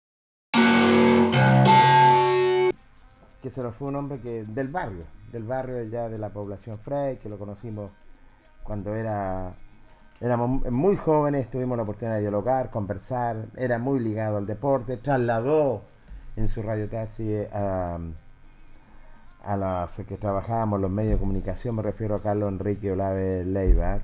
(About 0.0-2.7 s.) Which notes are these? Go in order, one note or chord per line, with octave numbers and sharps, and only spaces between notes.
A#3 F#4
C2
F#4 A5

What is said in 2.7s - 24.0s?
que se nos fue un hombre que del barrio, del barrio ya de la población Frey, que lo conocimos cuando era éramos muy jóvenes, tuvimos la oportunidad de dialogar, conversar, era muy ligado al deporte, trasladó en su radio taxi a, a las que trabajábamos los medios de comunicación, me refiero a Carlos Enrique Olave Leiva,